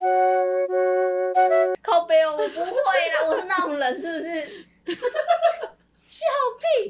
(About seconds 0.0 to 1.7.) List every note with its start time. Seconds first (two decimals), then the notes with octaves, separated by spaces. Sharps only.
0.01 F#4 C#5 F#5
0.68 F#4 C#5
1.35 F#4 C#5 F#5
1.49 E5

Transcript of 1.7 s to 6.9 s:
靠背哦，我不会啦，我是那种人，是不是？笑屁！